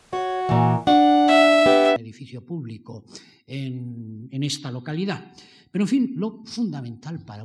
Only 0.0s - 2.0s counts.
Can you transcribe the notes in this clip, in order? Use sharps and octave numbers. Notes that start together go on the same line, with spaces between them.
F#4 C#5
A#2 E3
D4 F#5
E5
B3 G4